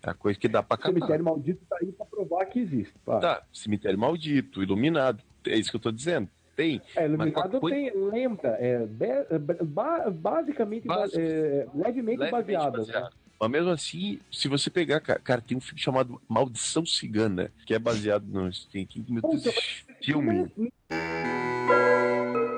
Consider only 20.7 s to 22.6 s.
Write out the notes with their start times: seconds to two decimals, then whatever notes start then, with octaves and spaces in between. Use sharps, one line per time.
20.91 E2
21.24 B2
21.68 F#4 B4 D5
22.35 A#4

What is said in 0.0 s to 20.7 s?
É uma coisa que dá pra O catar. Cemitério Maldito tá aí pra provar que existe. pá. Tá, Cemitério Maldito, Iluminado. É isso que eu tô dizendo. Tem. É, Mas Iluminado coisa- tem, lembra, é, be- ba- basicamente, é, levemente, levemente baseado. né? baseado. Mas mesmo assim, se você pegar, cara, tem um filme chamado Maldição Cigana, que é baseado no Deus, Puta, esse filme.